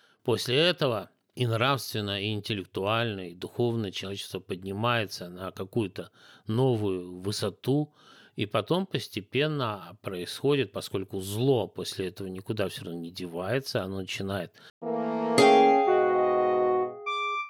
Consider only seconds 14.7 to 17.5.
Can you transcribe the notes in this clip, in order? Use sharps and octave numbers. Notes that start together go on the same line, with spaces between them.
E3 A3 A#3
C#4 G#4 F5 G5
G#2 B2 F#4 D#5
D6